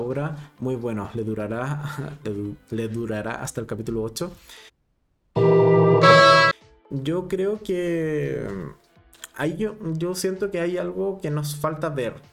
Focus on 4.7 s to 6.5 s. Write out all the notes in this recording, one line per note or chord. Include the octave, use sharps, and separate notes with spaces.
A#2 D#3 E3 G4
E4 C#5 E6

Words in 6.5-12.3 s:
Yo creo que hay, yo, yo siento que hay algo que nos falta ver.